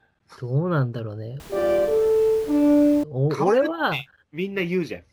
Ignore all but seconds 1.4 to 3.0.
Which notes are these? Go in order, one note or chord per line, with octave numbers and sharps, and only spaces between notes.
F2 G#2 F4 G4 D5
A4
D4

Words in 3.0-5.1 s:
お俺は、みんな言うじゃん。